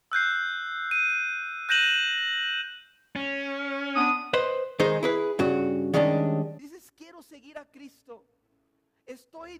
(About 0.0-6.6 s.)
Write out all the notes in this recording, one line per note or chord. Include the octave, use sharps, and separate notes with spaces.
E6 F#6 G6 C7
D#7
F#6 G6 A#6 D#7 E7 F#7
C#4
B3 D4 D#6
B4 C5 D#5
D#3 G#3 D#4 G#4 C5
E4 G#4 B4
G2 C#3 F#4
D#3 G3 G#3 C#4 D4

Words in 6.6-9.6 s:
dices, quiero seguir a Cristo, estoy